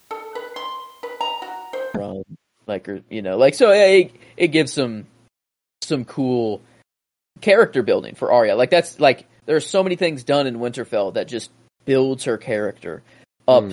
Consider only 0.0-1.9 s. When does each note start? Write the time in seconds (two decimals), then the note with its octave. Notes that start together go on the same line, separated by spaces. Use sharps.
0.11 A4
0.35 B4
0.56 C6
1.03 B4
1.21 A#5
1.42 F#4
1.73 C5